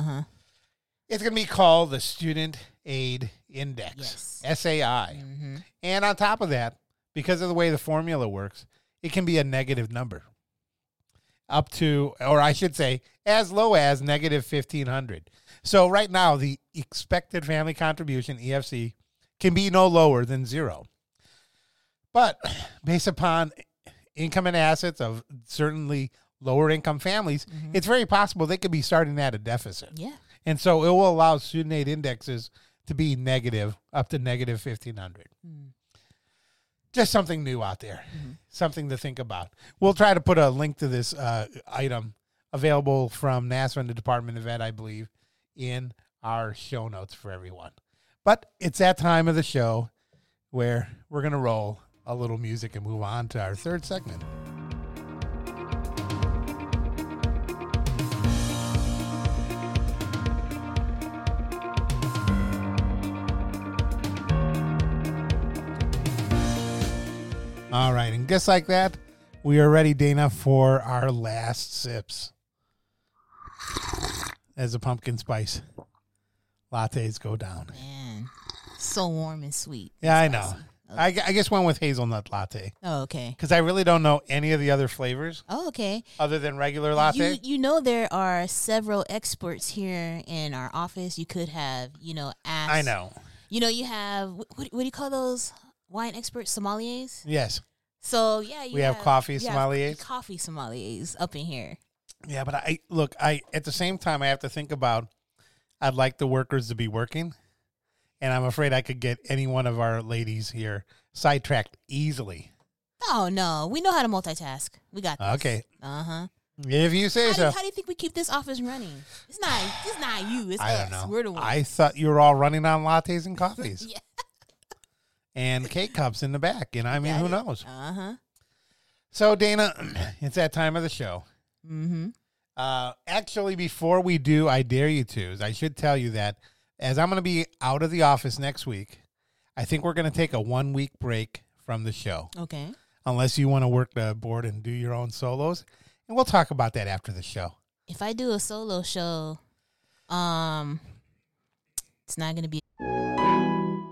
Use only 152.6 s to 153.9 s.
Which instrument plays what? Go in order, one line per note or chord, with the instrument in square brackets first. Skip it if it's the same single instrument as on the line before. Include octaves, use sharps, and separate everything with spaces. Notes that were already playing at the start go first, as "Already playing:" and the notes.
[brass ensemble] B1 G#5
[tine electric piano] E3 G3 F#4 [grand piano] B5